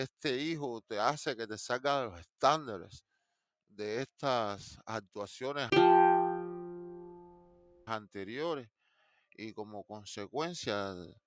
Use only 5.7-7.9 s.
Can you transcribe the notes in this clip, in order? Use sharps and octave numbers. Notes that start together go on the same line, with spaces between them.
F3 G4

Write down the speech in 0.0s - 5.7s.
este hijo te hace que te salga de los estándares de estas actuaciones